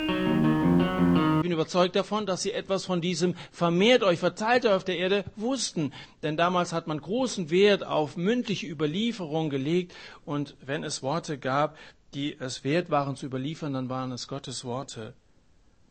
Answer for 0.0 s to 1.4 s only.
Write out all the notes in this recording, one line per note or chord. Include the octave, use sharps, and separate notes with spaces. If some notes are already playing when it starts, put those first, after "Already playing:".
Already playing: D#4
F#3
D#2
D#3
F2
F#3
F2
D#3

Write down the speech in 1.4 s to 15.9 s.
bin überzeugt davon, dass sie etwas von diesem vermehrt euch, verteilt euch auf der Erde wussten. Denn damals hat man großen Wert auf mündliche Überlieferung gelegt und wenn es Worte gab, die es wert waren zu überliefern, dann waren es Gottes Worte.